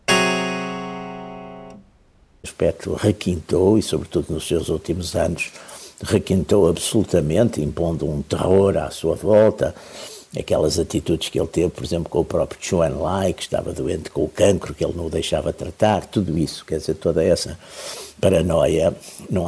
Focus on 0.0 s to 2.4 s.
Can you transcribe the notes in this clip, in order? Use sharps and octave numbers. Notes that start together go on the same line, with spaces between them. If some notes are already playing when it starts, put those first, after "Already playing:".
C3 F#3 F#4 G#4 G#5 A#5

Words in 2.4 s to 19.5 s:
aspecto, requintou, e sobretudo nos seus últimos anos, requintou absolutamente, impondo um terror à sua volta, aquelas atitudes que ele teve, por exemplo, com o próprio Chuan Lai, que estava doente com o cancro, que ele não o deixava tratar, tudo isso, quer dizer, toda essa paranoia, não